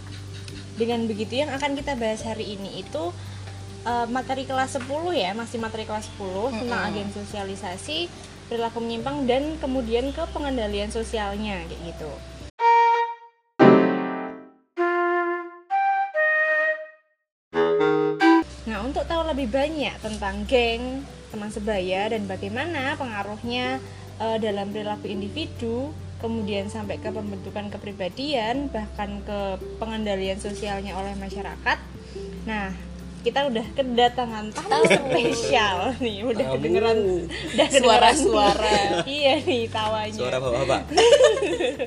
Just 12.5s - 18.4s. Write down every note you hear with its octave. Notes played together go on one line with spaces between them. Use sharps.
A#4
F#3 G3 A3 C4 D#4 G4
F4
G5
D#5
E2 G#4
D#3
E4 G4